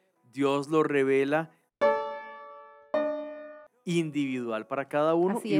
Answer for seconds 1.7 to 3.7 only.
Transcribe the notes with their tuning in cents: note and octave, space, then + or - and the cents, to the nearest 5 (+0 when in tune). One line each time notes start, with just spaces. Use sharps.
A4 +0 D5 -35
D4 -10 D#5 -45